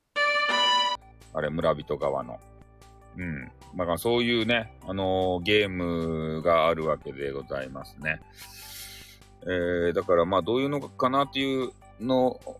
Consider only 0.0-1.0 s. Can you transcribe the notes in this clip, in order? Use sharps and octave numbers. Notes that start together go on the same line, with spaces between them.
D5
B5